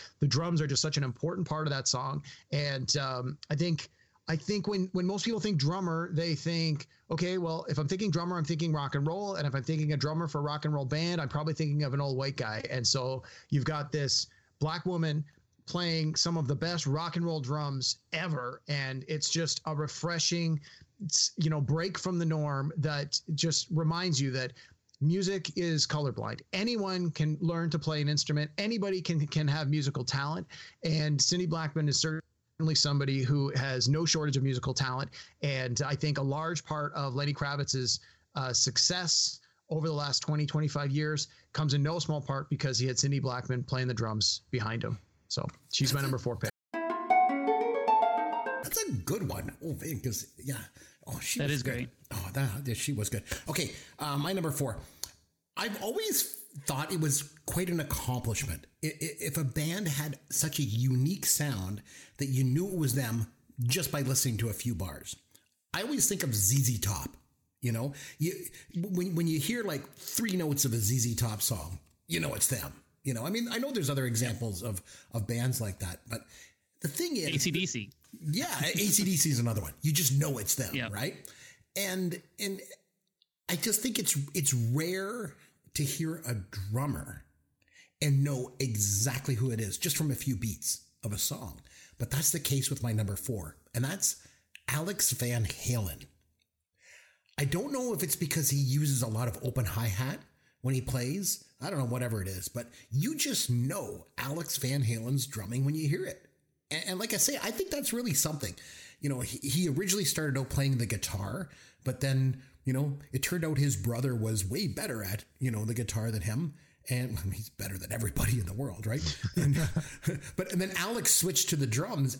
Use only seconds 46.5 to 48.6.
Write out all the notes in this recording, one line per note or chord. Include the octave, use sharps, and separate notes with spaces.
E4
F4
F#5
C#4
A4
A#4
C#5
A5
F5
D#4
A#5
C5